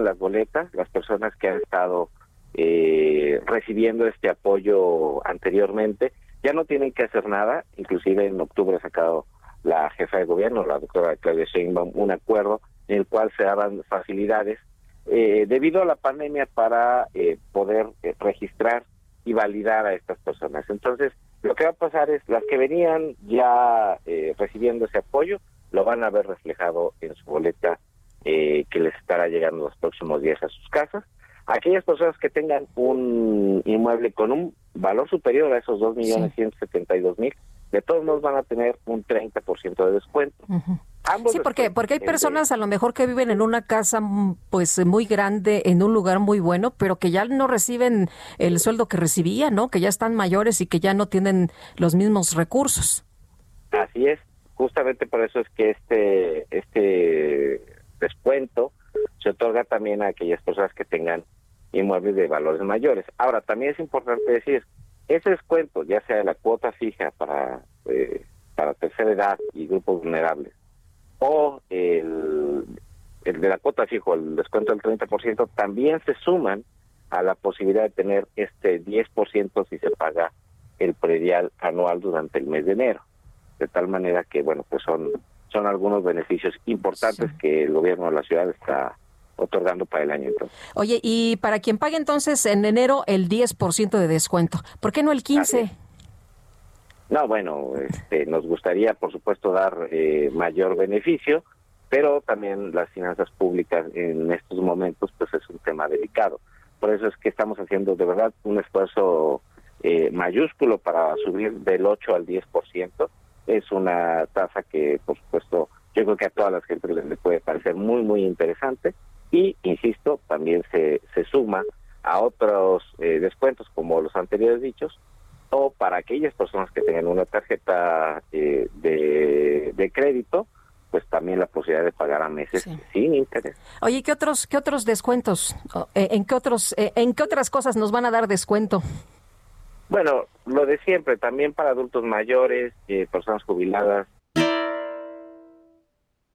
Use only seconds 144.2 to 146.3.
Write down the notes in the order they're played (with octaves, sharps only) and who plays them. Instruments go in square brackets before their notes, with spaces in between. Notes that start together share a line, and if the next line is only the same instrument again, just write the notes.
[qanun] E4 A#4 C5 D5